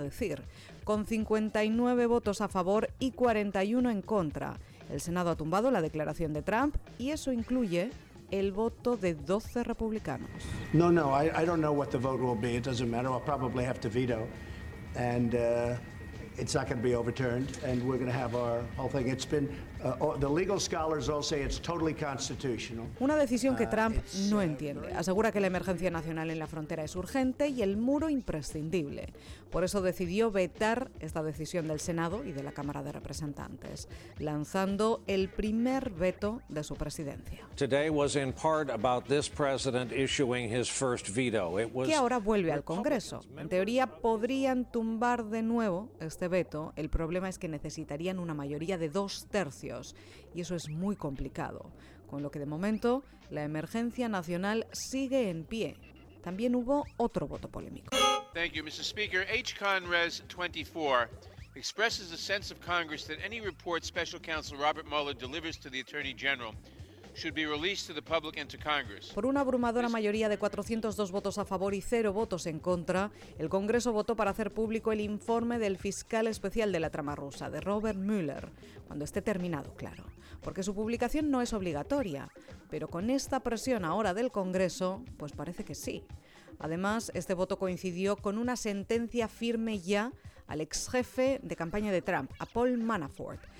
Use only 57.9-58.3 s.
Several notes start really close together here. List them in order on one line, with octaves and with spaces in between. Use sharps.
C4 C#5 A4 G#4